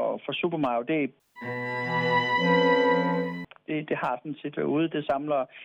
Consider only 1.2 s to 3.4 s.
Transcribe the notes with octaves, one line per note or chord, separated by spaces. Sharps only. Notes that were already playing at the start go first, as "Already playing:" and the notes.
B2 B5
E3
F2 F3 C#4 B4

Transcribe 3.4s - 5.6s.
det, det har sådan set været ude. Det samler